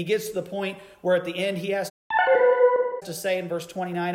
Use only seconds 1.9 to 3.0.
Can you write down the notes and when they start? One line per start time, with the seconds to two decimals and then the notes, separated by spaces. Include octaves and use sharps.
2.10 A5
2.19 F#5
2.27 C5
2.35 B4